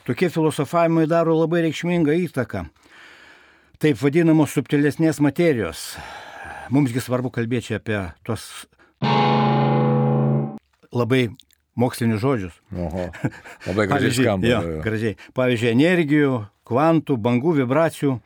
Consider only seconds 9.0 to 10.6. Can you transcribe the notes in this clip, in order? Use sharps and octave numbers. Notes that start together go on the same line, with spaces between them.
C#3 A3 G#4 A4 A#5